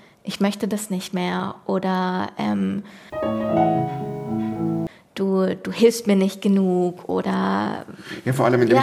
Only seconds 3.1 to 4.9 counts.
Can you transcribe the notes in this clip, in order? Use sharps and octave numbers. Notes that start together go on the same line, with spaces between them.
D#5
A2 C#5
D#5
E3 G#3 E5 F#5
C#3
G#3
A2
E3 A3